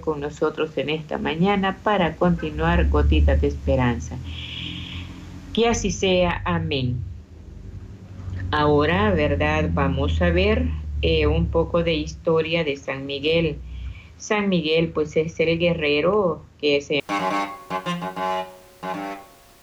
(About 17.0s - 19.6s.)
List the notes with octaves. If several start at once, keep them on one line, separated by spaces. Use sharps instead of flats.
G2
F#2
G2
F#2
F3
F#2
F#2
F#2
G2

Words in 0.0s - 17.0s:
con nosotros en esta mañana para continuar gotitas de esperanza. Que así sea, amén. Ahora, ¿verdad? Vamos a ver eh, un poco de historia de San Miguel. San Miguel, pues es el guerrero que se